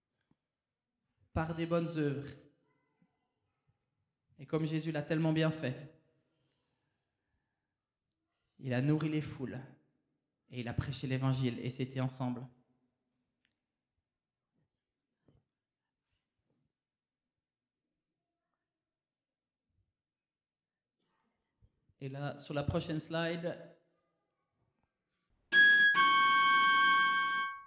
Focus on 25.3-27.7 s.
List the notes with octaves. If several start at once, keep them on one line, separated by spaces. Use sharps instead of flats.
G#6
C#6 G6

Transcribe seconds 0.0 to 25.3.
par des bonnes œuvres et comme Jésus l'a tellement bien fait, il a nourri les foules et il a prêché l'évangile et c'était ensemble. Et là, sur la prochaine slide,